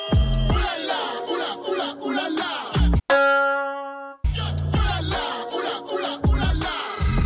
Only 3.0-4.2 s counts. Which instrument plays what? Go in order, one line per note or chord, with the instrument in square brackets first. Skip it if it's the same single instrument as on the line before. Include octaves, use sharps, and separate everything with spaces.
[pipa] C#4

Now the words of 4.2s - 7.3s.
Oulala, oula, oula, oulala.